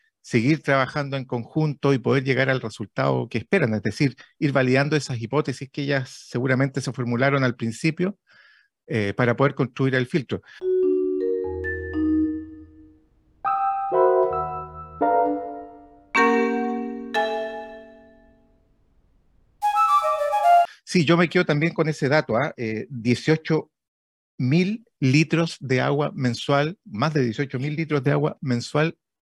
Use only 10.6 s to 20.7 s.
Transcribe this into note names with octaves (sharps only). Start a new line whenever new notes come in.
F#4
D4
A#4
E2
A6
D#4
G5 D#6 E6
F#4 A#4 C5 E5 F#5 B5
D#2 E6
D4 A4 B4 D5 F5 A#5
A#3 C#4 G4 A#4 F#5
A4 E5 G#5
G#5
E6
D6
D#5
D5
G#5
F5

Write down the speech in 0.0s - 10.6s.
seguir trabajando en conjunto y poder llegar al resultado que esperan, es decir, ir validando esas hipótesis que ellas seguramente se formularon al principio eh, para poder construir el filtro.